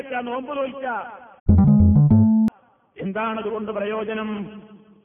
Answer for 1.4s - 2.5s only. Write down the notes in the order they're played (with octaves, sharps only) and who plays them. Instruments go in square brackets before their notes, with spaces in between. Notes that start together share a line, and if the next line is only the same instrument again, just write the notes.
[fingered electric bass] F2 G#3
G3
D3 G#3
F2
D3
G#2 A3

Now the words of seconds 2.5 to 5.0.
എന്താണതുകൊണ്ട് പ്രയോജനം?